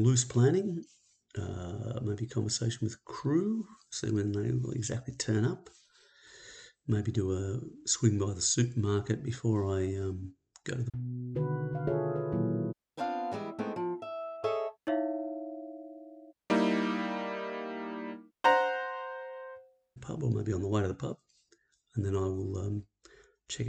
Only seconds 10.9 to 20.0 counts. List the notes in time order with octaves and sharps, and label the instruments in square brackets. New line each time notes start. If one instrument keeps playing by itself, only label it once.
[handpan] B2
D3 D#3 F#4 B4
D3 F5
F4 G#4 A4 C#5 E5
B4
A#2 D#3 F#3 A#3 E4
[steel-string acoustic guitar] B3 C4 D4 F4 D5 F5
E3 G3 G#3 E4
G#3 A3 B3 C4 D#4
F3
E5
G#4 A4 C#5 D#5 E5
[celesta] D#4 E4 C#5 E5 F5
[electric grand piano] G3 A#3 D#4 E4
[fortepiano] C5 F#5 A#5